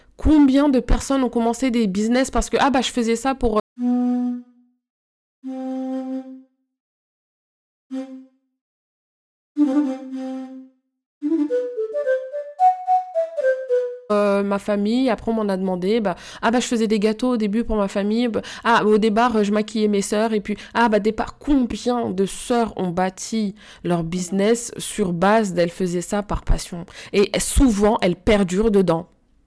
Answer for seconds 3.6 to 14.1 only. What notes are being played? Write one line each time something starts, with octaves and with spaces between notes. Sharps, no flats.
B3
C4
C4
D4
C4
D4
C4
C4
D4
E4
D4
B4
A4
D5
C5
D5
F#5
F#5
E5
D5
C5
B4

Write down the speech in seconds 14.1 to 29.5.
euh, ma famille, après on m'en a demandé, bah, ah bah je faisais des gâteaux au début pour ma famille, bah, ah au départ je maquillais mes sœurs, et puis, ah bah départ, combien de sœurs ont bâti leur business sur base d'elles faisaient ça par passion? Et souvent, elles perdurent dedans.